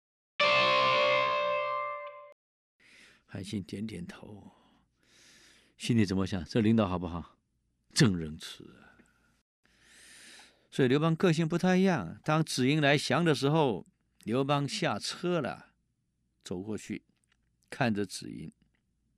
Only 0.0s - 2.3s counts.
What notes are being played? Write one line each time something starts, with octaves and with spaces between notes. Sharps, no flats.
C5 D5